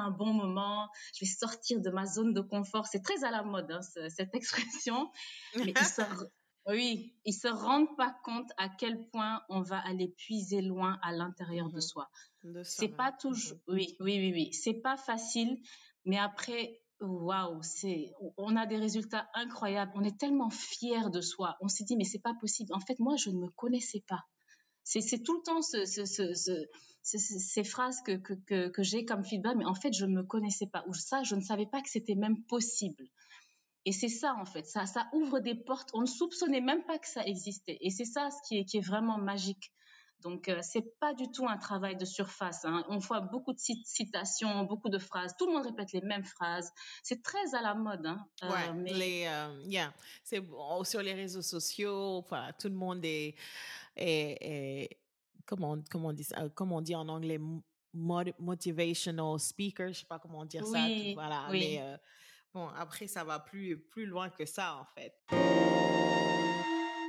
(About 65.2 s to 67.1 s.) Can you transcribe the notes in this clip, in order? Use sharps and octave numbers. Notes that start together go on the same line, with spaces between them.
D#2 F3 C#4 E4 F5 A#5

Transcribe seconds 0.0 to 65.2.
un bon moment, je vais sortir de ma zone de confort. C'est très à la mode hein, cette expression, mais ils sortent oui, ils se rendent pas compte à quel point on va aller puiser loin à l'intérieur de mhm. soi. C'est pas toujours, mhm. oui, oui, oui, oui, c'est pas facile, mais après, waouh, c'est, on a des résultats incroyables. On est tellement fiers de soi. On s'est dit, mais c'est pas possible. En fait, moi, je ne me connaissais pas. C'est tout le temps ce, ce, ce, ces phrases que, que, que, que j'ai comme feedback, mais en fait, je ne me connaissais pas. Ou ça, je ne savais pas que c'était même possible. Et c'est ça, en fait, ça, ça ouvre des portes. On ne soupçonnait même pas que ça existait. Et c'est ça ce qui est, qui est vraiment magique. Donc, euh, c'est pas du tout un travail de surface. Hein. On voit beaucoup de citations, beaucoup de phrases. Tout le monde répète les mêmes phrases. C'est très à la mode. Hein. Euh, ouais, mais... les, euh, yeah. c'est sur les réseaux sociaux. Tout le monde est, est, est comment, comment on dit ça, comment on dit en anglais, motivational speaker. Je sais pas comment dire ça. Voilà, oui. mais euh, Bon, après, ça va plus, plus loin que ça, en fait.